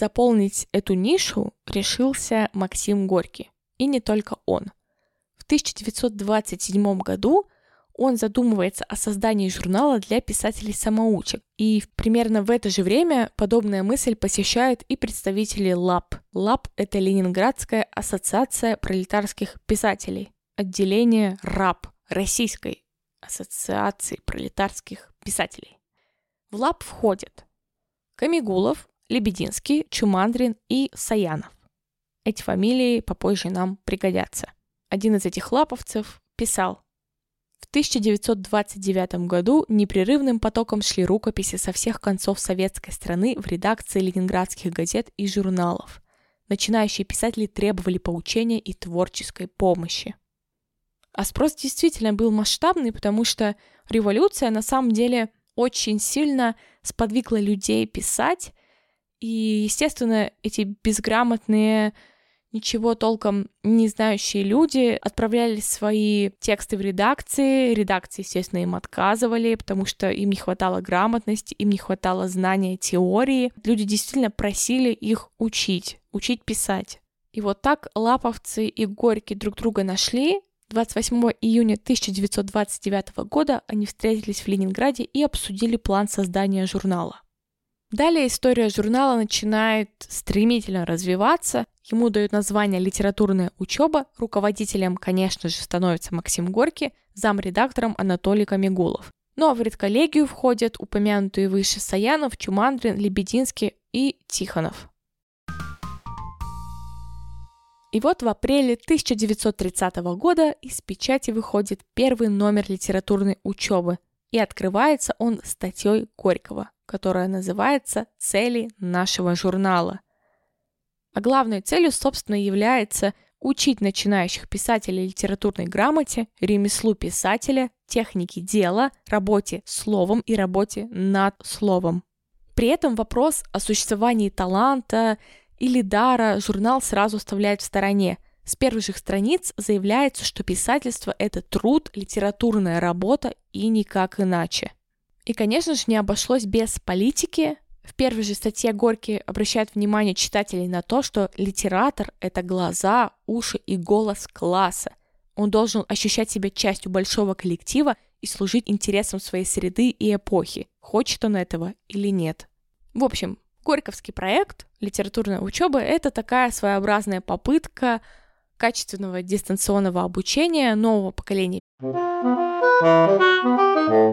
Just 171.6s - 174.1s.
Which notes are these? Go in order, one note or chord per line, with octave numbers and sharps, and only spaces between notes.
C3
F4
B3
F4
B4
E3
G3
F#4
B3
G4
D#4
A2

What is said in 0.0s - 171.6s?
заполнить эту нишу решился Максим Горький. И не только он. В 1927 году он задумывается о создании журнала для писателей-самоучек. И примерно в это же время подобная мысль посещает и представители ЛАП. ЛАП— это Ленинградская ассоциация пролетарских писателей. Отделение РАП— Российской ассоциации пролетарских писателей. В ЛАП входят Камигулов, Лебединский, Чумандрин и Саянов. Эти фамилии попозже нам пригодятся. Один из этих лаповцев писал в 1929 году непрерывным потоком шли рукописи со всех концов советской страны в редакции ленинградских газет и журналов. Начинающие писатели требовали поучения и творческой помощи. А спрос действительно был масштабный, потому что революция на самом деле очень сильно сподвигла людей писать, и, естественно, эти безграмотные ничего толком не знающие люди отправляли свои тексты в редакции. Редакции, естественно, им отказывали, потому что им не хватало грамотности, им не хватало знания теории. Люди действительно просили их учить, учить писать. И вот так лаповцы и горьки друг друга нашли. 28 июня 1929 года они встретились в Ленинграде и обсудили план создания журнала. Далее история журнала начинает стремительно развиваться. Ему дают название «Литературная учеба». Руководителем, конечно же, становится Максим Горький, замредактором Анатолий Камигулов. Ну а в редколлегию входят упомянутые выше Саянов, Чумандрин, Лебединский и Тихонов. И вот в апреле 1930 года из печати выходит первый номер литературной учебы, и открывается он статьей Горького– которая называется «Цели нашего журнала». А главной целью, собственно, является учить начинающих писателей литературной грамоте, ремеслу писателя, технике дела, работе словом и работе над словом. При этом вопрос о существовании таланта или дара журнал сразу оставляет в стороне. С первых же страниц заявляется, что писательство– это труд, литературная работа и никак иначе– и, конечно же, не обошлось без политики. В первой же статье Горький обращает внимание читателей на то, что литератор— это глаза, уши и голос класса. Он должен ощущать себя частью большого коллектива и служить интересам своей среды и эпохи, хочет он этого или нет. В общем, Горьковский проект «Литературная учеба»— это такая своеобразная попытка качественного дистанционного обучения нового поколения